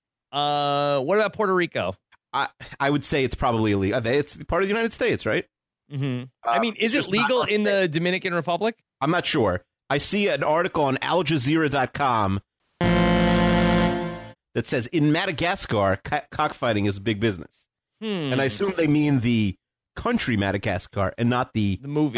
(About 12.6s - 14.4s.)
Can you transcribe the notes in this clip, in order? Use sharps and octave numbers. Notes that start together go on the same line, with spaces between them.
A1 F3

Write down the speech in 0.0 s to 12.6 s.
Uh, what about Puerto Rico? I I would say it's probably illegal. It's part of the United States, right? Mm-hmm. I Uh, mean, is it legal in the Dominican Republic? I'm not sure. I see an article on AlJazeera.com